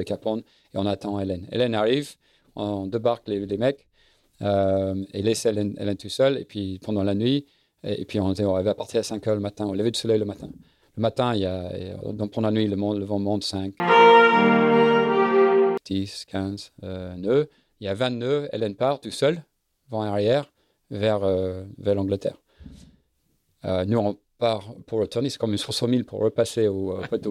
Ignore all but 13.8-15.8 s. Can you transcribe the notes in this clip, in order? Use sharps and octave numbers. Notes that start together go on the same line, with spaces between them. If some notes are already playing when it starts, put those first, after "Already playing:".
Already playing: F3 A#3
A#4
D#3 G3 A#3
A#4
F3 A#3 G4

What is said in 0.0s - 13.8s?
Et on attend Hélène. Hélène arrive, on débarque les, mecs, euh, et laisse Hélène, Hélène tout seul. Et puis pendant la nuit, et, puis on, on va partir à 5 heures le matin, au lever du soleil le matin. Le matin, il y a, donc pendant la nuit, le, monde- le vent monte 5,